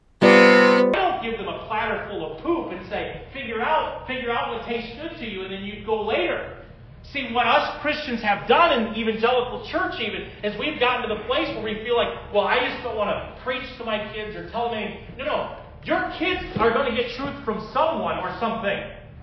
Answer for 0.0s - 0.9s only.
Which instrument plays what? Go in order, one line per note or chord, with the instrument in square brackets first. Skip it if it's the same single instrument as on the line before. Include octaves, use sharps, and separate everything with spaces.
[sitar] C3 [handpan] G3 F4 D5 [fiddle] B3